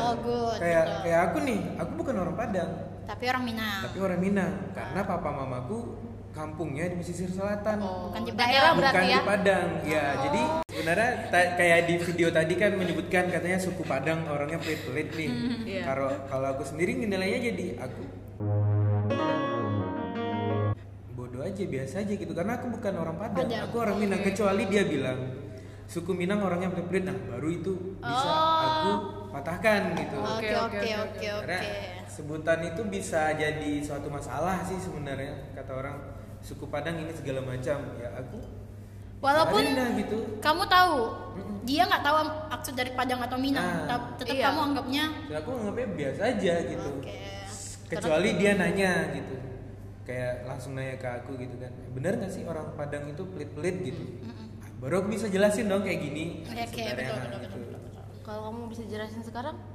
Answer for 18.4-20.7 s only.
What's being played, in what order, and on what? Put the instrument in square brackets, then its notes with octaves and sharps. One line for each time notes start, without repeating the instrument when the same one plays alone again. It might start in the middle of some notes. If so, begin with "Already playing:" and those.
Already playing: [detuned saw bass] G#2 [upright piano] A#3
[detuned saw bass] G#2
[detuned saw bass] A#2 [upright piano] C#4
[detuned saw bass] D#3 [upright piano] D#4
[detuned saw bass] C#3 [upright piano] C#4
[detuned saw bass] A#2
G#2
[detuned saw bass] F#2 [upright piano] D#4
[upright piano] A#3
[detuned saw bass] F#2
[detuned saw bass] G#2 [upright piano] A#3
[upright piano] A#3
C#4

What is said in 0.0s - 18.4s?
Oh, good, kayak betul. kayak aku nih aku bukan orang Padang. Tapi orang Minang. tapi orang Minang. Karena papa mamaku kampungnya di pesisir selatan. Bukan di Daerah Padang. berarti bukan ya? di Padang ya. Jadi sebenarnya ta- kayak di video tadi kan menyebutkan katanya suku Padang orangnya pelit-pelit nih. Iya. kalau kalau aku sendiri nilainya jadi aku